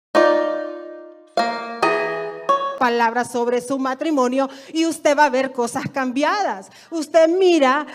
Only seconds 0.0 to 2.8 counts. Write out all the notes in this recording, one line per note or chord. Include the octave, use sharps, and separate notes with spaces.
D#4 F4 D5
A#3 F5
E3 G#4 A#5
C#5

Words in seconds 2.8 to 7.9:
palabra sobre su matrimonio y usted va a ver cosas cambiadas. Usted mira,